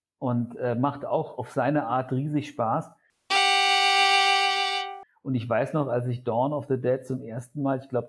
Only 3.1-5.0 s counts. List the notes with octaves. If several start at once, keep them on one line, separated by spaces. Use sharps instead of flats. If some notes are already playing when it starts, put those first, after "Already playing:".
G4 F#5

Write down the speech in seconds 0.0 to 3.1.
und äh, macht auch auf seine Art riesig Spaß.